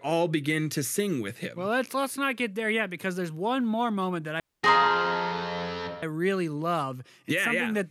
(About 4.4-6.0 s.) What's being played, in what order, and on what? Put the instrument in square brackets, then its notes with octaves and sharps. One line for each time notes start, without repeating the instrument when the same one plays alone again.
[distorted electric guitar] F2 [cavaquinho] G#4 C5 F5 [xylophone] A#5 D#6 A#6